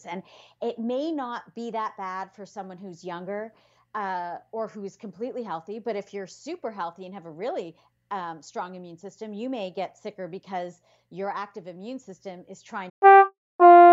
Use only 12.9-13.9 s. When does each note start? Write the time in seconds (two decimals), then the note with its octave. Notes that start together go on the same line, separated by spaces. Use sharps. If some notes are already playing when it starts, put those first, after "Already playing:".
13.04 G4
13.61 F4